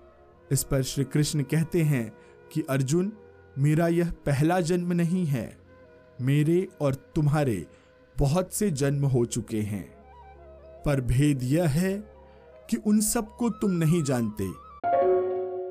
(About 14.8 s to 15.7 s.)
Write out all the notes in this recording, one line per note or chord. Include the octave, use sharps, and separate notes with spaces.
F5
C#5
F#4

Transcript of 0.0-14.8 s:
इस पर श्री कृष्ण कहते हैं कि, अर्जुन, मेरा यह पहला जन्म नहीं है। मेरे और तुम्हारे बहुत से जन्म हो चुके हैं। पर भेद यह है कि उन सबको तुम नहीं जानते,